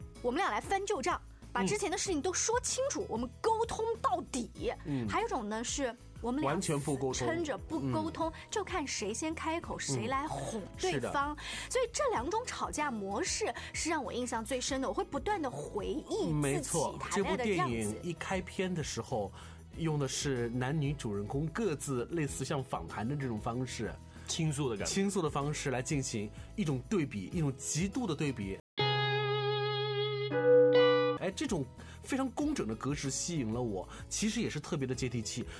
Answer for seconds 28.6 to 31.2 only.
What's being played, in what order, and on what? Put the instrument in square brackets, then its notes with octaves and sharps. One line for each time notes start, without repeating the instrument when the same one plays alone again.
[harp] C3 [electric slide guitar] G#4
[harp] D4 G#4 B4
[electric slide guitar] B4 [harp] F#5 C6 D6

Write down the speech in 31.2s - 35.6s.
哎，这种非常工整的格式吸引了我，其实也是特别的接地气，